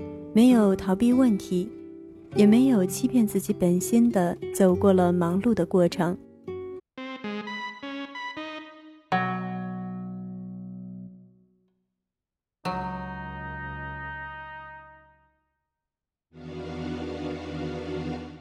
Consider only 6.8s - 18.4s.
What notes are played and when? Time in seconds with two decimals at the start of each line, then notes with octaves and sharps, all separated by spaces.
6.98 C4
7.24 G#3
7.47 B5
7.83 C#4
8.15 B5
8.37 D#4
9.12 B1 F#3
12.65 C#2 F#3 D#4
16.29 E2 D#3 B3 D4 F#4 F5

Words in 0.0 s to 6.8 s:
没有逃避问题，也没有欺骗自己本心的走过了忙碌的过程，